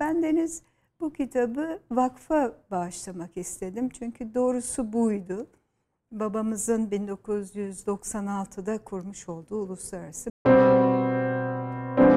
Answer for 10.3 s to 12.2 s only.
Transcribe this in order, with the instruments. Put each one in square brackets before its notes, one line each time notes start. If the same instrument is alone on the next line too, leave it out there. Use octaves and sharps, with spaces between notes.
[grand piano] B2 G3 B3 [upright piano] C4
[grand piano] F3 G#3 B3 D4 [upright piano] C4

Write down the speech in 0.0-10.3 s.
bendeniz bu kitabı vakfa bağışlamak istedim. Çünkü doğrusu buydu. Babamızın 1996'da kurmuş olduğu Uluslararası